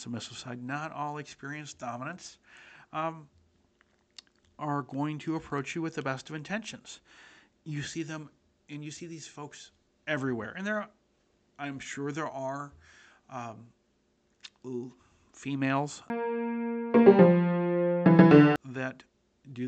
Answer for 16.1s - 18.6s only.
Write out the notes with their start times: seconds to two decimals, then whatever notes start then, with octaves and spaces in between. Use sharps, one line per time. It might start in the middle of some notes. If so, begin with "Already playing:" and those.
Already playing: A#3
16.94 A#3
17.06 G3
17.19 F3
18.06 E3
18.19 E3
18.31 D3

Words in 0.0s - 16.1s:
submissive side, not all experienced dominants um, are going to approach you with the best of intentions. You see them, and you see these folks everywhere. And there, I'm sure there are um, females